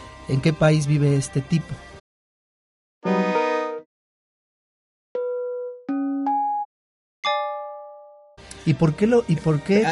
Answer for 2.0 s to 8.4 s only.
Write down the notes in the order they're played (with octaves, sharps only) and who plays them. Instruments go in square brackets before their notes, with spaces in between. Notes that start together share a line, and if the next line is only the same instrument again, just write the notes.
[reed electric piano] F#3 G3 [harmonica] B3 D#4
[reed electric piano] A#4
[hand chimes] B4
C#4
G#5
[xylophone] D5 G#5 D6 C7